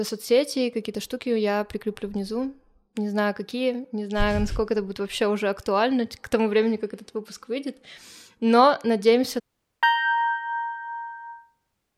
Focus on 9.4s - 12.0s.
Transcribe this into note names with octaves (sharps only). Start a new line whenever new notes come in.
A#5 G6